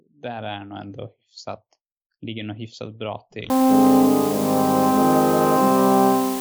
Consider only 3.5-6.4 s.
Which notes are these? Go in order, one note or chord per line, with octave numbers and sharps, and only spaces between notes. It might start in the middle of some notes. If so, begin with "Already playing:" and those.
Already playing: C4
G2 D3 G#3
G#2 D#3 G3 C4
F2 D#3 G#3
C3 G3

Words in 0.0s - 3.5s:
Där är den nog ändå hyfsat... Ligger nog hyfsat bra till.